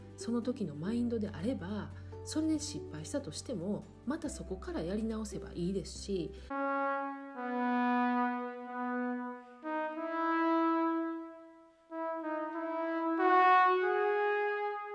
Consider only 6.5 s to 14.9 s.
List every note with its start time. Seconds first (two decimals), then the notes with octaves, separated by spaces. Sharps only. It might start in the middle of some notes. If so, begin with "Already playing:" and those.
Already playing: C#4
7.37 B3
8.67 B3
9.64 D#4
9.96 E4
11.91 E4
12.23 D#4
12.54 E4
13.19 F#4
13.84 G#4